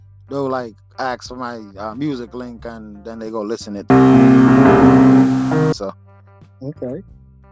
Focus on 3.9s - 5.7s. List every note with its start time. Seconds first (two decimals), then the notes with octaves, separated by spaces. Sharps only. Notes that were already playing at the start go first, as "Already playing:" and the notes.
Already playing: C2 C3
4.13 A#2
4.48 C3
4.56 C#3
4.65 C2 C3
4.82 C2 C3
5.51 D#3